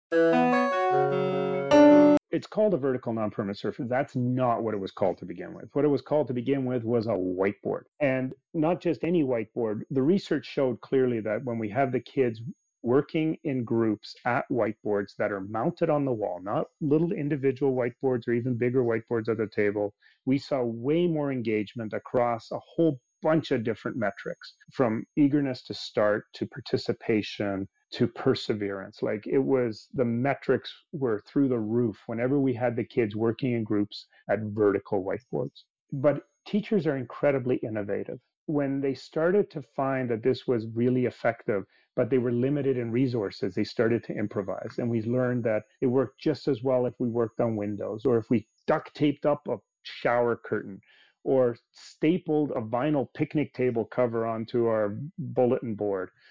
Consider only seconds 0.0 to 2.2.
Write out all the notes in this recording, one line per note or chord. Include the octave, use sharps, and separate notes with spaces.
E3
B3
C#5
F#4
C#3
F#3
C#3
C#4
C#3 D4
F#3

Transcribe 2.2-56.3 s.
It's called a vertical non-permanent surface. That's not what it was called to begin with. What it was called to begin with was a whiteboard. And not just any whiteboard. The research showed clearly that when we have the kids working in groups at whiteboards that are mounted on the wall, not little individual whiteboards or even bigger whiteboards at the table, we saw way more engagement across a whole bunch of different metrics from eagerness to start to participation to perseverance. Like it was the metrics were through the roof whenever we had the kids working in groups at vertical whiteboards. But teachers are incredibly innovative when they started to find that this was really effective, but they were limited in resources, they started to improvise. And we learned that it worked just as well if we worked on windows or if we duct taped up a shower curtain or stapled a vinyl picnic table cover onto our bulletin board